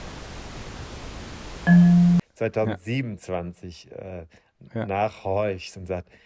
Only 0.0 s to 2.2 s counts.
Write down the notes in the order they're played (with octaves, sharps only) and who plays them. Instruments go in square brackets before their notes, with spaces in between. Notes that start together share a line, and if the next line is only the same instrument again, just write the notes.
[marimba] F3